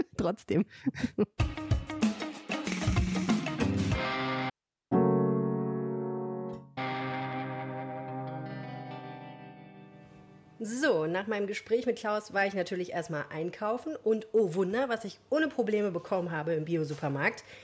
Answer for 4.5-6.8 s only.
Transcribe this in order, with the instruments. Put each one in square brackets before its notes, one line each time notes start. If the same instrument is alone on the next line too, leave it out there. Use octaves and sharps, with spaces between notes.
[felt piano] C#3 F#3 A3 A#3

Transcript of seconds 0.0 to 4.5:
Trotzdem.